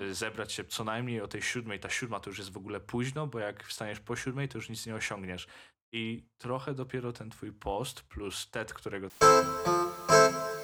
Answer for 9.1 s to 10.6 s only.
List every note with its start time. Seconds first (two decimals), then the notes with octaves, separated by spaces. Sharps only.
9.21 C4 E4 A4 C5
9.65 F3
10.09 C4 E4 A4 C5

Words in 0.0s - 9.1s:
Y, zebrać się co najmniej o tej siódmej. Ta siódma to już jest w ogóle późno, bo jak wstaniesz po siódmej, to już nic nie osiągniesz. I trochę dopiero ten twój post plus TED, którego